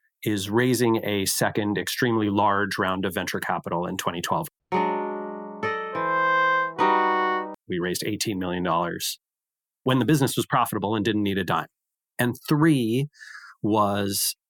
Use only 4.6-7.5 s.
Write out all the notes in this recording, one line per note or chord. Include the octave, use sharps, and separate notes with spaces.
F#3 G#3 D4
A4 D5 D#5
E3 C5
G3 D#4 F#4 B4